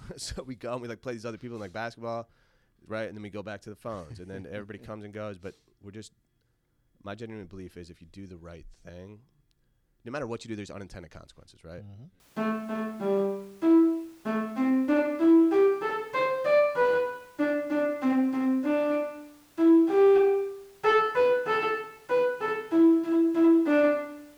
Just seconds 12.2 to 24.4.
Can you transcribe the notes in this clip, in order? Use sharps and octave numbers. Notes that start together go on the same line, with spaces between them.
A3
A3
G3
E4
A3
C4
D4
E4
G4
A4
C5
D5
B4
D4
D4
C4
C4
D4
E4
G4
A4
B4
A4
B4
A4
E4
E4
E4
D4